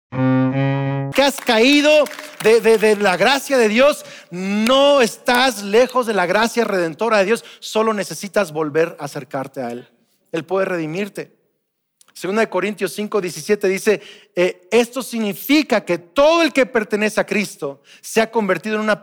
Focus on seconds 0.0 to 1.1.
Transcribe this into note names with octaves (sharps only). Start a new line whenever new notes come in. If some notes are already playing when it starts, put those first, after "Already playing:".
C3
C#3